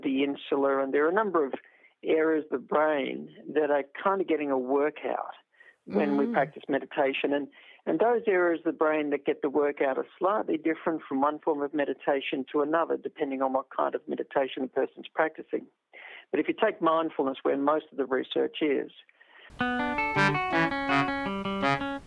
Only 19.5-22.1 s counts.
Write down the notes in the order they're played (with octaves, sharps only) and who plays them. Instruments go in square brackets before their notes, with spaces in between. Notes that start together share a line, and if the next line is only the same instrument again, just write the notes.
[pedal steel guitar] B3
D4
A4
[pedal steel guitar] D3 [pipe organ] G3
[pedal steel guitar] F#4
[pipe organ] E3 [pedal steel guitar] C#4
[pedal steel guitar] C#4
[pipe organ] C#3 [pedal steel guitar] F#4
[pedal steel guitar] C#4
G3
G3
[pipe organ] C#3 [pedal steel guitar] C#4
[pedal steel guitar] C#4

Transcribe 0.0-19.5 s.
the insula. And there are a number of areas of the brain that are kind of getting a workout when mm. we practice meditation. And, and those areas of the brain that get the workout are slightly different from one form of meditation to another, depending on what kind of meditation the person's practicing. But if you take mindfulness, where most of the research is,